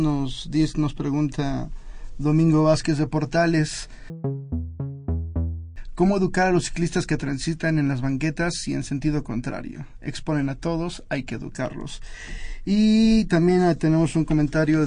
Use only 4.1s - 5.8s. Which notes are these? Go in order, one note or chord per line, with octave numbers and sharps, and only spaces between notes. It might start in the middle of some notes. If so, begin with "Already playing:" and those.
Already playing: E3
C#3
E2
C#3
E2
E2